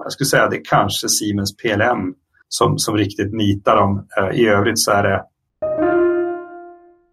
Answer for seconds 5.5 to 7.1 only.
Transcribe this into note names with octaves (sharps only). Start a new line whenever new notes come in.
D#5
D#4
F4